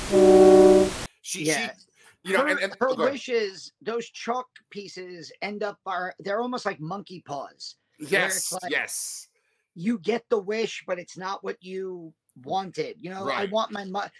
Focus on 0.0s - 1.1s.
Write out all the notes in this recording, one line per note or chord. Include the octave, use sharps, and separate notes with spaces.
G3 D#4 F#4